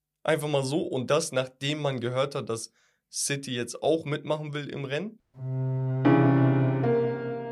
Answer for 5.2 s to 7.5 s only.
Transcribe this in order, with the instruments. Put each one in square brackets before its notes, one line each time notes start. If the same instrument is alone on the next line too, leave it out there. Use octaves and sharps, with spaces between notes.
[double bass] C3
[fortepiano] C#3 E3 D4
A#3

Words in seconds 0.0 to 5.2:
Einfach mal so. Und das, nachdem man gehört hat, dass City jetzt auch mitmachen will im Rennen.